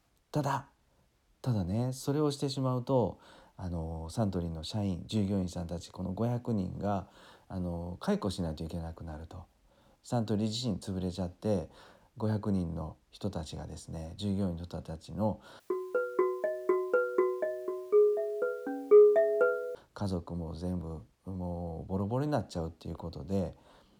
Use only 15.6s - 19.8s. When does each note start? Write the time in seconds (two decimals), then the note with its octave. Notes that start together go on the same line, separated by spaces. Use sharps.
15.70 F#4
15.95 B4
16.19 F#4
16.44 D#5
16.69 F#4
16.94 B4
17.18 F#4
17.42 D#5
17.68 F#4
17.92 G#4
18.17 E5
18.42 B4
18.67 C#4
18.91 G#4
19.16 E5
19.41 B4